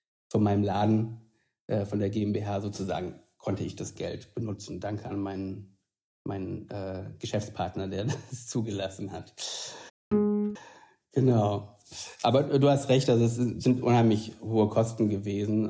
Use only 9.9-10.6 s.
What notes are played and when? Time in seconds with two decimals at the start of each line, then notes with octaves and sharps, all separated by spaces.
10.11 G#3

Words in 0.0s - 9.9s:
von meinem Laden, äh, von der GmbH sozusagen, konnte ich das Geld benutzen. Danke an meinen meinen äh, Geschäftspartner, der das zugelassen hat.